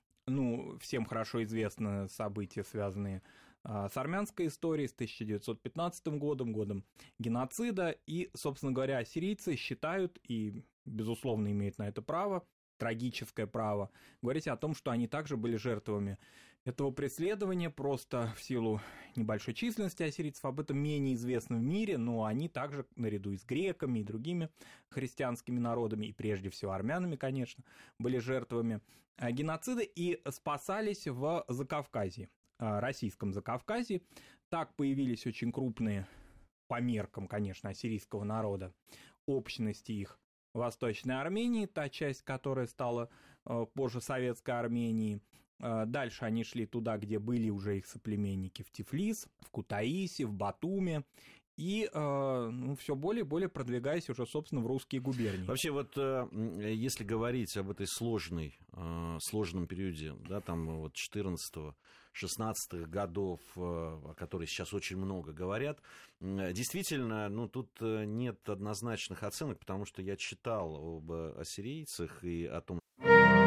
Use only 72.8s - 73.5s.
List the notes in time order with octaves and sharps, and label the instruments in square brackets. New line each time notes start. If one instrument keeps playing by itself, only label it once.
[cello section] F2 C3 E3 G3 A#4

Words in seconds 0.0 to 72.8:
Ну, всем хорошо известны события, связанные а, с армянской историей, с 1915 годом, годом геноцида. И, собственно говоря, сирийцы считают и, безусловно, имеют на это право, трагическое право, говорить о том, что они также были жертвами этого преследования, просто в силу небольшой численности ассирийцев, об этом менее известно в мире, но они также, наряду с греками и другими христианскими народами, и прежде всего армянами, конечно, были жертвами а, геноцида и спасались в Закавказье. Э, российском Закавказье. Так появились очень крупные, по меркам, конечно, ассирийского народа, общности их Восточной Армении, та часть, которая стала э, позже Советской Арменией. Э, дальше они шли туда, где были уже их соплеменники в Тифлис, в Кутаиси, в Батуме и э, ну, все более и более продвигаясь уже, собственно, в русские губернии. Вообще, вот э, если говорить об этой сложной, э, сложном периоде, да, там вот 14-16 годов, о которой сейчас очень много говорят, действительно, ну, тут нет однозначных оценок, потому что я читал об ассирийцах и о том,